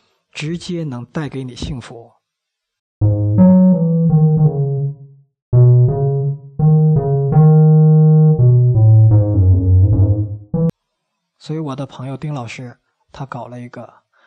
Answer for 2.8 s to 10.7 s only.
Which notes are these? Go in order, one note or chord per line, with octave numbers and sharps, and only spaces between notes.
G#2
F#3
E3
D#3
D#3
C#3
B2
C#3
D#3
C#3
D#3
B2
A2
G#2
F#2
E2
F#2
G#2
F#2
G#2
E3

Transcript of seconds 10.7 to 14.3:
所以我的朋友丁老师，他搞了一个